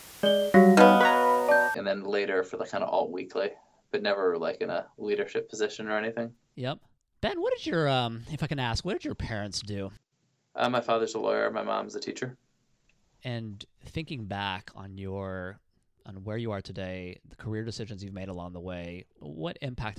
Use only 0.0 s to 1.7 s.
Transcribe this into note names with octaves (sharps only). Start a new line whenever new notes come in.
G#3 D5 G7
F#3 G3 F#4 F5 A#6
B2 B3 C#4 D#4 F5 F6
B4 C#5 A#5 B5
D5 A5 G6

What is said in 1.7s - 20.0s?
And then later for the kind of alt weekly, but never like in a leadership position or anything. Yep. Ben, what did your um, if I can ask, what did your parents do? Uh, my father's a lawyer. My mom's a teacher. And thinking back on your on where you are today, the career decisions you've made along the way, what impact